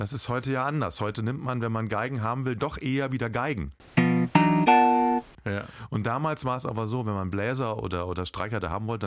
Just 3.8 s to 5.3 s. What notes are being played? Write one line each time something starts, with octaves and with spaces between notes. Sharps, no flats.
B2 F3 B3
E3 F#3 D4 D#4 A#5
B3 F4 A#4 D5 F#5 A5